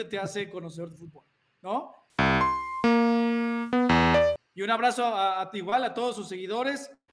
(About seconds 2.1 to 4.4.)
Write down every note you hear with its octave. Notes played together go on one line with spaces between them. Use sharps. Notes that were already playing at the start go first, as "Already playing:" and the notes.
C2
C6
A#3
B3
E2
D5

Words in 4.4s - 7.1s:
Y un abrazo a, ti igual, a todos sus seguidores,